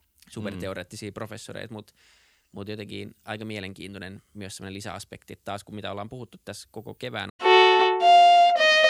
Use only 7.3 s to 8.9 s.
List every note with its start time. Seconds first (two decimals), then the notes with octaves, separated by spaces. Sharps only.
7.43 F#4 A4
8.02 F5
8.58 D#5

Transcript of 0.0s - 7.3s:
superteoreettisia mm. professoreita, mutta mutta jotenkin aika mielenkiintoinen myös semmoinen lisäaspekti taas, kun mitä ollaan puhuttu tässä koko kevään